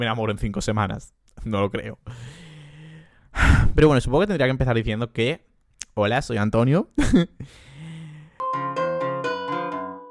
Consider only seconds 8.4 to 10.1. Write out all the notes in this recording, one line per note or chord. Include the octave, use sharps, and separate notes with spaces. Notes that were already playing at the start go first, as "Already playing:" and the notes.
Already playing: C5
C#3 F3
E2 C5
C#3 F3
F#2 B4
D3 F3
F#2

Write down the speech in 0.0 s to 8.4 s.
me enamoro en 5 semanas. No lo creo. Pero bueno, supongo que tendría que empezar diciendo que... Hola, soy Antonio.